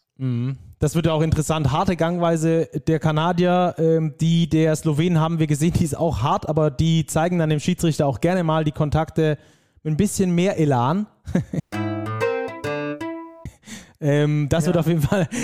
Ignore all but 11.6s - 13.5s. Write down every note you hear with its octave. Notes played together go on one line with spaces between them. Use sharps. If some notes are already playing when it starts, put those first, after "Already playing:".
G#2 E4
A2
C4 A#4 C5
E4
D3 D4
E4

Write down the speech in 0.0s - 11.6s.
Mhm. Das wird ja auch interessant. Harte Gangweise der Kanadier, ähm, die der Slowenen haben wir gesehen, die ist auch hart, aber die zeigen dann dem Schiedsrichter auch gerne mal die Kontakte mit ein bisschen mehr Elan.